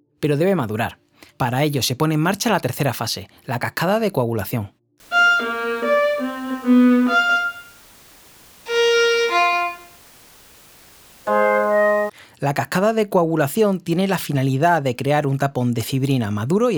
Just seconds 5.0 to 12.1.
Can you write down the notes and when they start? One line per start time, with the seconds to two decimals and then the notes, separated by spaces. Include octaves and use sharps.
5.13 F5
5.43 A#3
5.85 D5
6.21 C4
6.64 B3
7.09 F5
8.68 A#4
9.31 F4
11.27 G#3 C5
11.68 D#5